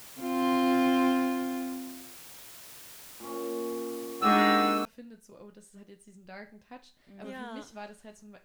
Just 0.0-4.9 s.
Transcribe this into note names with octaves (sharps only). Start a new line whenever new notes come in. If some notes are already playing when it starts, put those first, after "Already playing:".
C4 F4
A#2 C#4
G#3 A#3 D4 D#4 F#4 G4 F#5 E6